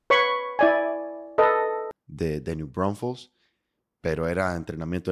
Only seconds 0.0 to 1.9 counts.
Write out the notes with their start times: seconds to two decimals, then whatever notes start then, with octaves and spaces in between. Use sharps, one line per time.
0.10 B4 C#5 B5 C#6
0.59 E4 D5 G#5
1.38 A4 B4 D#5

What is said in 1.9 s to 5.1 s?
de, de New Braunfels, pero era entrenamiento